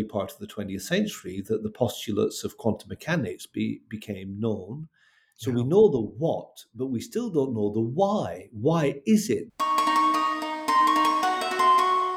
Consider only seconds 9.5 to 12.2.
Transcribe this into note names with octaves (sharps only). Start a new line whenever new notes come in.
D#4 C#6
C#6
D#4
C#6
D#4 D#6
D#4
D#4 C6
C#6
D#4
C#6
F#4 F#5
E5
F#4
C6
F#4 C#6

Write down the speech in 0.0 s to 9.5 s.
part of the 20th century that the postulates of quantum mechanics be, became known. So yeah. we know the what, but we still don't know the why. Why is it